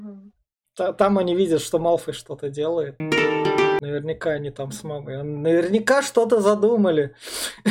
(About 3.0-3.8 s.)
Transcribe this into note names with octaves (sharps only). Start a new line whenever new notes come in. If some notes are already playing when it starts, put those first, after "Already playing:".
Already playing: D#3
A#4
G3 A4
G3
G4